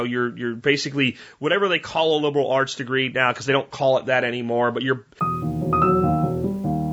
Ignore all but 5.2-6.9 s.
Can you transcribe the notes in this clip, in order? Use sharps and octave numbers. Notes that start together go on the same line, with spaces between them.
E1 D#6
D#2
E1
D#6
F#3 E6
D#2
E1
G3
D#2